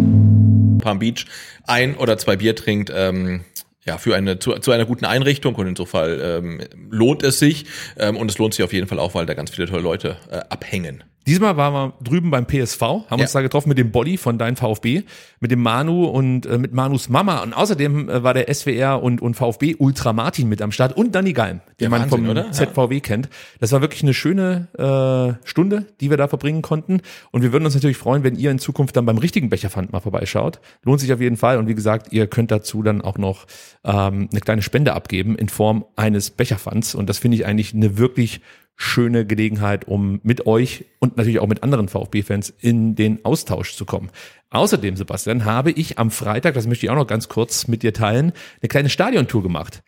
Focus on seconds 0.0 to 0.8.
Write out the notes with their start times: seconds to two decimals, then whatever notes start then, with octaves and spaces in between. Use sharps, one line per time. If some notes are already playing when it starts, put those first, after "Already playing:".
Already playing: G#2 E3 A3 C4
0.13 G#2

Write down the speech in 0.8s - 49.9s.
Palm Beach ein oder zwei Bier trinkt, ähm, ja, für eine zu, zu einer guten Einrichtung und insofern ähm, lohnt es sich ähm, und es lohnt sich auf jeden Fall auch, weil da ganz viele tolle Leute äh, abhängen. Diesmal waren wir drüben beim PSV, haben Ja. uns da getroffen mit dem Body von Dein VfB, mit dem Manu und äh, mit Manus Mama. Und außerdem äh, war der SWR und, und VfB Ultra Martin mit am Start und Danny Geim, den Ja, man Wahnsinn, vom oder? Ja. ZVW kennt. Das war wirklich eine schöne äh, Stunde, die wir da verbringen konnten. Und wir würden uns natürlich freuen, wenn ihr in Zukunft dann beim richtigen Becherpfand mal vorbeischaut. Lohnt sich auf jeden Fall. Und wie gesagt, ihr könnt dazu dann auch noch ähm, eine kleine Spende abgeben in Form eines Becherpfands. Und das finde ich eigentlich eine wirklich schöne Gelegenheit, um mit euch und natürlich auch mit anderen VfB-Fans in den Austausch zu kommen. Außerdem, Sebastian, habe ich am Freitag, das möchte ich auch noch ganz kurz mit dir teilen, eine kleine Stadiontour gemacht.